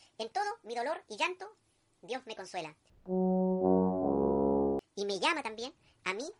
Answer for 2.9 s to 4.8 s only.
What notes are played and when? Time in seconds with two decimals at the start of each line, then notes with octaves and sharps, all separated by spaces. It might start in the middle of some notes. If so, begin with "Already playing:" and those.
3.08 F#3
3.62 F#2
4.02 C#2